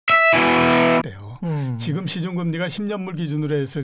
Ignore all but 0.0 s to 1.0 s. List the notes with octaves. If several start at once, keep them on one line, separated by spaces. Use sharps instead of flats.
E5
B2 E3